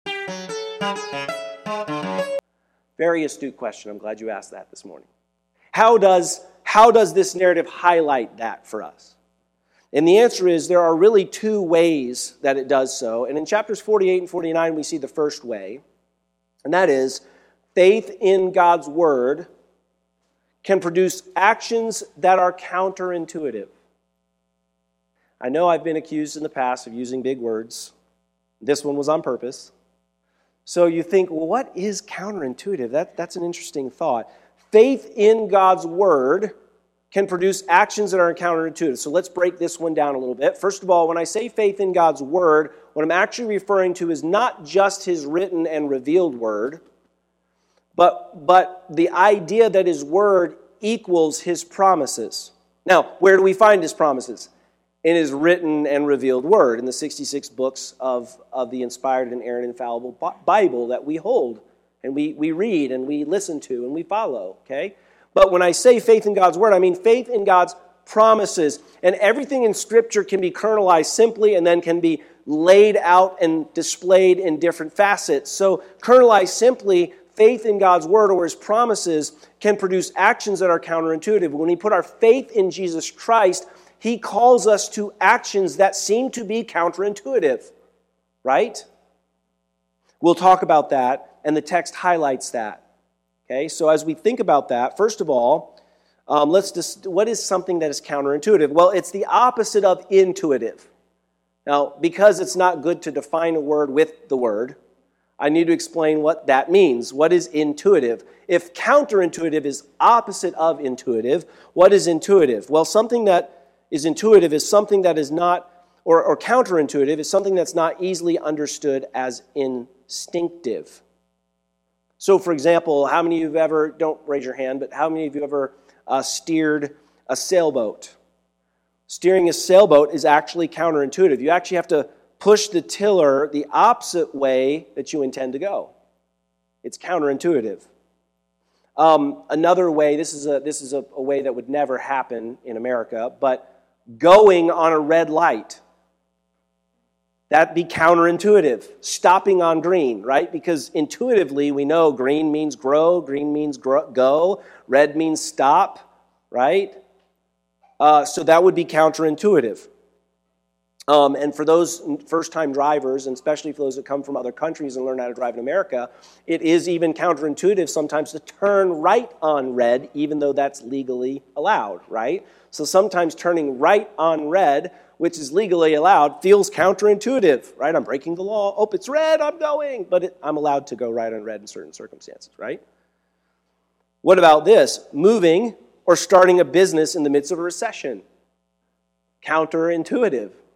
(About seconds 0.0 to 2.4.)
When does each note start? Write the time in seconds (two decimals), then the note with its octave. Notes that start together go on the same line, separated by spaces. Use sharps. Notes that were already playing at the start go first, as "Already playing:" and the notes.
0.06 G4
0.28 F#3
0.49 A4
0.81 G3
0.95 G#4
1.13 C#3
1.28 E5
1.66 G#3
1.88 D3
2.03 F#2
2.18 C#5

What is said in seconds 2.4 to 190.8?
Very astute question. I'm glad you asked that this morning. How does, how does this narrative highlight that for us? And the answer is there are really two ways that it does so. And in chapters 48 and 49, we see the first way, and that is faith in God's word can produce actions that are counterintuitive. I know I've been accused in the past of using big words. This one was on purpose. So you think, well, what is counterintuitive? That, that's an interesting thought. Faith in God's word can produce actions that are counterintuitive. So let's break this one down a little bit. First of all, when I say faith in God's word, what I'm actually referring to is not just his written and revealed word, but, but the idea that his word equals his promises. Now, where do we find his promises? in his written and revealed word in the 66 books of, of the inspired and inerrant infallible Bible that we hold and we, we read and we listen to and we follow, okay? But when I say faith in God's word, I mean faith in God's promises. And everything in Scripture can be kernelized simply and then can be laid out and displayed in different facets. So, kernelized simply, faith in God's word or his promises can produce actions that are counterintuitive. When we put our faith in Jesus Christ, he calls us to actions that seem to be counterintuitive, right? We'll talk about that, and the text highlights that. Okay, so as we think about that, first of all, um, let's just, what is something that is counterintuitive? Well, it's the opposite of intuitive. Now, because it's not good to define a word with the word, I need to explain what that means. What is intuitive? If counterintuitive is opposite of intuitive, what is intuitive? Well, something that is intuitive is something that is not, or, or counterintuitive is something that's not easily understood as instinctive. So, for example, how many of you have ever, don't raise your hand, but how many of you have ever uh, steered a sailboat? Steering a sailboat is actually counterintuitive. You actually have to push the tiller the opposite way that you intend to go. It's counterintuitive. Um, another way, this is, a, this is a, a way that would never happen in America, but going on a red light That'd be counterintuitive, stopping on green, right? Because intuitively we know green means grow, green means grow, go, red means stop, right? Uh, so that would be counterintuitive. Um, and for those first time drivers, and especially for those that come from other countries and learn how to drive in America, it is even counterintuitive sometimes to turn right on red, even though that's legally allowed, right? So sometimes turning right on red which is legally allowed, feels counterintuitive, right? I'm breaking the law. Oh, it's red, I'm going. But it, I'm allowed to go right on red in certain circumstances, right? What about this? Moving or starting a business in the midst of a recession. Counterintuitive,